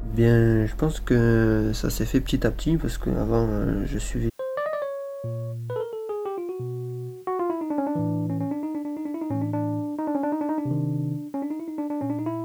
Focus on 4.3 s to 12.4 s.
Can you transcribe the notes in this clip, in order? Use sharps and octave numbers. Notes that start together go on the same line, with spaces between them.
C5
D5
D#5
D5
C#5
A#2
B4
A4
A#4
A4
G#4
G4
F4
F#4
B2
F#4
F4
E4
D#4
D4
C#4
D4
A2 E3
C#4
C#4
D4
D#4
D4
D4
D#4
D4
E4
D#4
A2 E3 C#4
D4
D4
D#4
D4
C#4
D4
D#4
D4
D#4
D4
C3
D#3
C#4
D4
D#4
E4
D#4
D4
D4
A#2 C#4
D4
D#4
E4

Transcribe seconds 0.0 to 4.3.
Bien, je pense que ça s'est fait petit à petit parce qu'avant, euh, je suivais